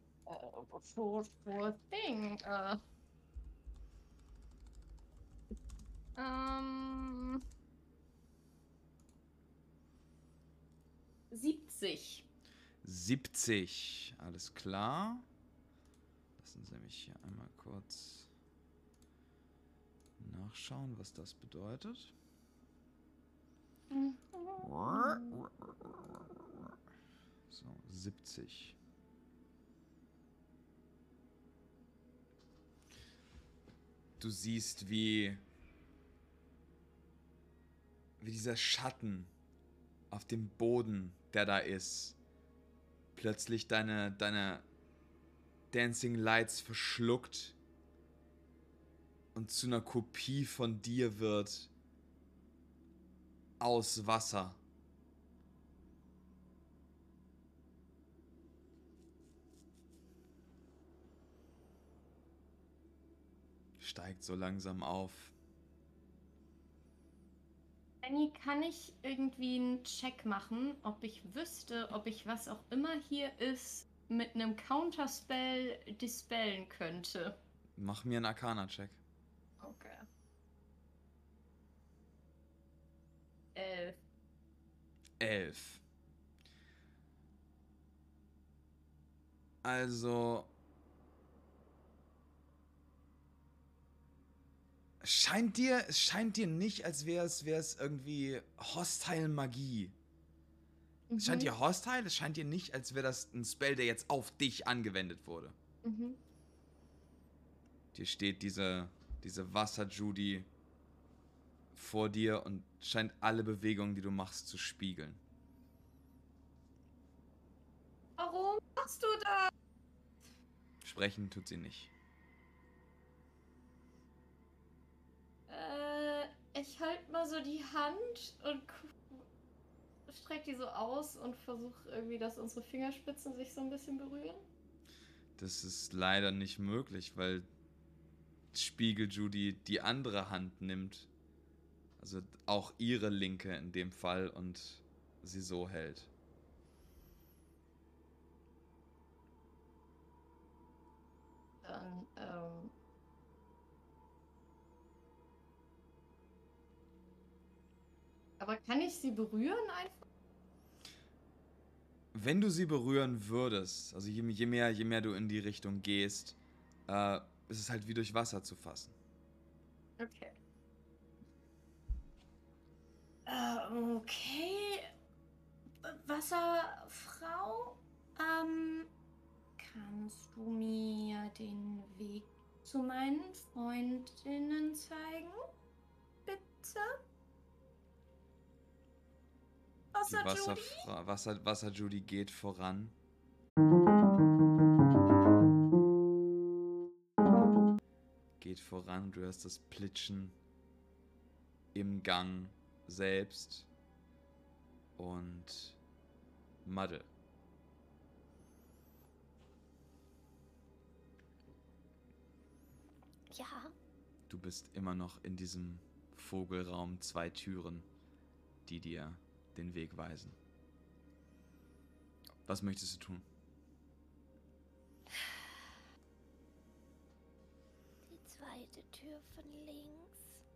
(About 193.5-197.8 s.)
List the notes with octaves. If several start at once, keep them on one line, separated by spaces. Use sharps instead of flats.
D#3
F3
G#3
G3
D#3
D#3
D#3
C#3
G2
G2
G#2
D#3
F3
G#3
G3
A#3
G#3
G#3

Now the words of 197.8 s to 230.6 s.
Geht voran. Du hörst das Plitschen im Gang selbst. Und Madde. Ja, Du bist immer noch in diesem Vogelraum zwei Türen, die dir den Weg weisen. Was möchtest du tun? Die zweite Tür von links.